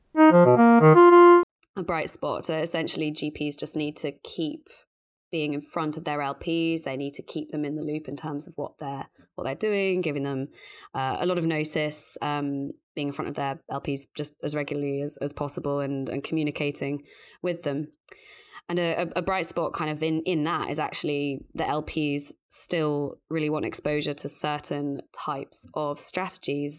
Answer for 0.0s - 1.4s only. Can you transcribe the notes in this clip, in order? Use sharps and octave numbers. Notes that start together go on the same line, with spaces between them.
D#4
F3
B2
A#3
D#3
F4
F4